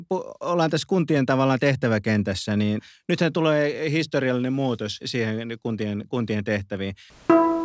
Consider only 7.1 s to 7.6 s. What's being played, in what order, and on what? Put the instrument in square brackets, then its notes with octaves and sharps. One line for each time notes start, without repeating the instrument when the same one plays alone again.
[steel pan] E4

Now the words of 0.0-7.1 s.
ollaan tässä kuntien tavallaan tehtäväkentässä, niin nythän tulee historiallinen muutos siihen kuntien, kuntien tehtäviin.